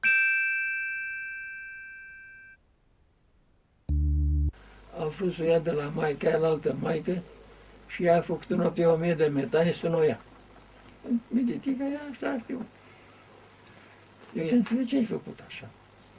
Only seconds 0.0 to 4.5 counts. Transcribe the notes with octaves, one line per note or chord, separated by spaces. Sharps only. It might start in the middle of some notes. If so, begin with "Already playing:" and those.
G6 D7 E7
D2